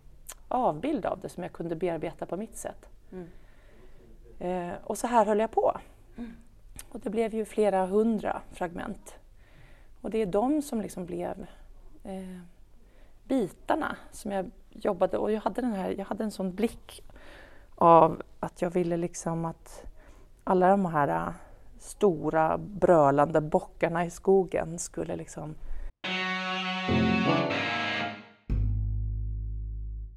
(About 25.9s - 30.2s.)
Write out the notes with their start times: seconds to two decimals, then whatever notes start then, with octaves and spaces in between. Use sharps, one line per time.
26.05 F#3
26.88 F2 A2 C3
27.25 C#3 E3 D4
27.50 G#2 A#3 E6
28.50 G#1 E3